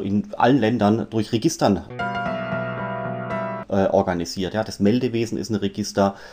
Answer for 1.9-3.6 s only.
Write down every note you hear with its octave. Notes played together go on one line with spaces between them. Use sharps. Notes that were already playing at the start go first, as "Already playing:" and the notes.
Already playing: B2
G3 F5
F5
B1 E5
B1 E5
G3
B1
G3 E5